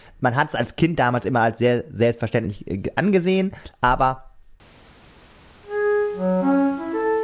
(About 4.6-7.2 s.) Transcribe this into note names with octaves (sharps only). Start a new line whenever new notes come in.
G#4
F#3
C#4
E4
A4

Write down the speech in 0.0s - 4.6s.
Man hat es als Kind damals immer als sehr selbstverständlich äh, angesehen, aber